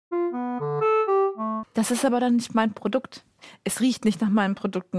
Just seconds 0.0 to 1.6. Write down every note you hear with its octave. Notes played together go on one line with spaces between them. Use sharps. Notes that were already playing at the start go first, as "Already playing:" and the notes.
F4
B3
D3
A4
G4
A3